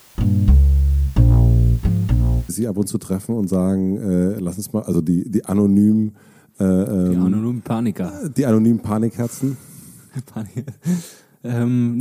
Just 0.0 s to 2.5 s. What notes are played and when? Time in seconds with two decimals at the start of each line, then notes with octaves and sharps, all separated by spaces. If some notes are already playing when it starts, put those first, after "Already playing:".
0.18 G2 A#2
0.48 C#2
1.16 A#1
1.83 G#2 F3
2.09 A#1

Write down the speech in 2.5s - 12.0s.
sich ab und zu treffen und sagen, äh, lass uns mal, also die, die anonymen äh, ähm, Die anonymen Paniker. Die anonymen Panikherzen. Panik. ähm,